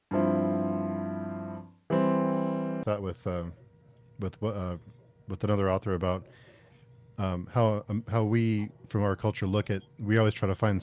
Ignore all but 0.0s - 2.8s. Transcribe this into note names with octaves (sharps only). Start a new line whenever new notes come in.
G2 F3 C4 E4
E3 G3 C4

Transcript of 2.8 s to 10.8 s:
that with um, with uh, with another author about um, how um, how we from our culture look at. We always try to find